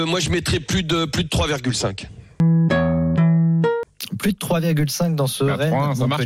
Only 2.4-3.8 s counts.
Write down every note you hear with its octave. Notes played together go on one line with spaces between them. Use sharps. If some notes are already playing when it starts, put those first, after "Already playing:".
Already playing: E3
E2 C#5
E3
A#4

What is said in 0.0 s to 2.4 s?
moi, je mettrais plus de plus de 3,5.